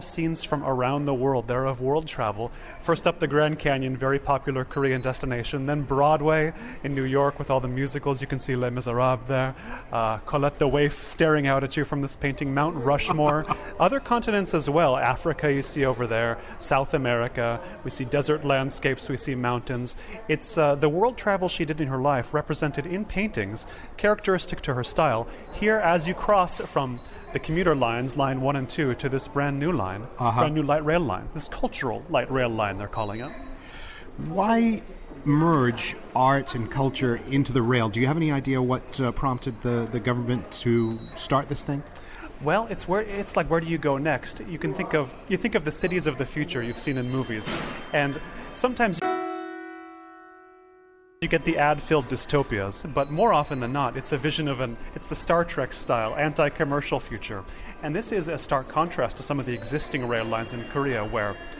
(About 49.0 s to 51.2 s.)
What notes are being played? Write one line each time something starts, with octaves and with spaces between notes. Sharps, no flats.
E4 F#4